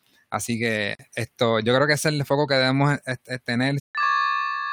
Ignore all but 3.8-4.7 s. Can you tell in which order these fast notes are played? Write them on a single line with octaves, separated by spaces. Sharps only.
A6 D6 G#6 C#6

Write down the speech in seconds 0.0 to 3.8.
Así que esto, yo creo que ese es el foco que debemos tener